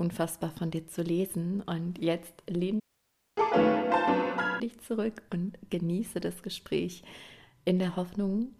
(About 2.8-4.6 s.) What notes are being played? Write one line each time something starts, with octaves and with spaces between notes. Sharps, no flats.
G#4 A4 D6
D#3 A3 B3 C#4 F4 B4
F4 C5 A5
F#3 B3 D4
B5 F6 G#6